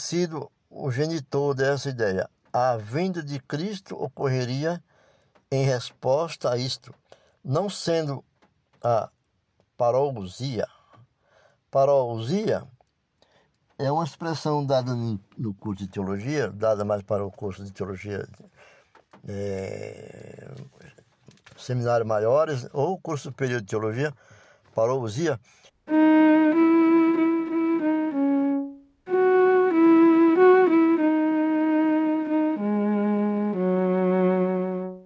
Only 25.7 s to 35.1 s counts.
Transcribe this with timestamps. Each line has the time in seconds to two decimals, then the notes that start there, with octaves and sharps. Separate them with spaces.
25.91 D#4
26.55 E4
27.18 E4
27.50 E4
27.82 D#4
28.14 C#4
29.10 F#4
29.73 E4
30.38 F#4
30.70 E4
31.01 D#4
32.29 D#4
32.61 G#3
33.57 F#3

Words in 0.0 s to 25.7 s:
sido o genitor dessa ideia. A vinda de Cristo ocorreria em resposta a isto, não sendo a parousia. Parousia é uma expressão dada no curso de teologia, dada mais para o curso de teologia é, seminário maiores ou curso superior de teologia, parousia,